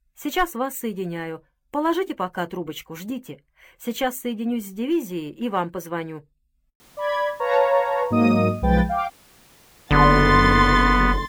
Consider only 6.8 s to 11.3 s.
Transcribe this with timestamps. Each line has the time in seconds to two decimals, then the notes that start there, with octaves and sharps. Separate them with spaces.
6.97 D5 B5 G#6
7.39 B4 C#5 F5 A5 A#5
8.10 G#2 F#3 A#3 D#5 D#6 D#7
8.61 B1 F3 G#3 B4 G5 A6
8.89 F5 G5 D6
9.91 F#1 D3 B3 C6 A6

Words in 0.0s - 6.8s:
Сейчас вас соединяю. Положите пока трубочку, ждите. Сейчас соединюсь с дивизией и вам позвоню.